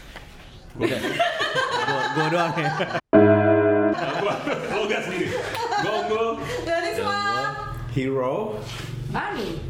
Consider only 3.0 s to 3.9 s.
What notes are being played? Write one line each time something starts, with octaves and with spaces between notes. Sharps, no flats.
G#2 E4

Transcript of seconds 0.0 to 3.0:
Uga Gue gue doang ya.